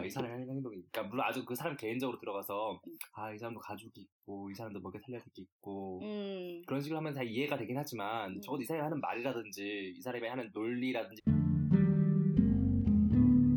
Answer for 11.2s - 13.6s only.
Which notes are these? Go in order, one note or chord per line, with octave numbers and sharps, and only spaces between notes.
F2 D3 A3
D#3 F#3 G3
F#1 G#3 A#3 C4
F1 E2 G#3
D2 A2 G3 B3